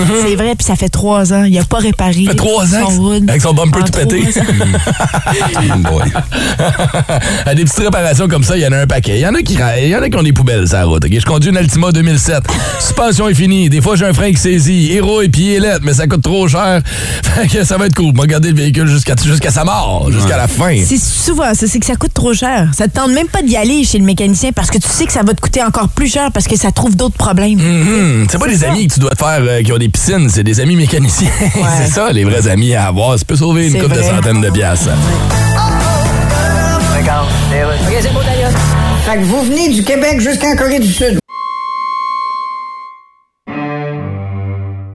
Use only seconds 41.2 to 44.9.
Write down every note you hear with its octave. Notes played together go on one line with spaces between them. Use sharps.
C6 C#6
D3
G2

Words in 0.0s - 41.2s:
C'est vrai, puis ça fait trois ans. Il a pas réparé. Ça fait trois ans son hood. avec son bumper tout pété. Des petites réparations comme ça, il y en a un paquet. Il y en a qui, il y en a qui ont des poubelles sur la route. ok? Je conduis une Altima 2007. Suspension est finie. Des fois, j'ai un frein qui saisit. Héros et pied lettre, mais ça coûte trop cher. Fait que ça va être cool. M'a garder le véhicule jusqu'à sa mort, jusqu'à la fin. C'est souvent ça, c'est que ça coûte trop cher. Ça te tente même pas d'y aller chez le mécanicien parce que tu sais que ça va te coûter encore plus cher parce que ça trouve d'autres problèmes. Mhm. C'est pas des amis que tu dois te faire euh, qui ont des piscines, c'est des amis mécaniciens. c'est ça, les vrais amis à avoir. Ça peut sauver une couple de centaines de piastres. Fait que vous venez du Québec jusqu'en Corée du Sud.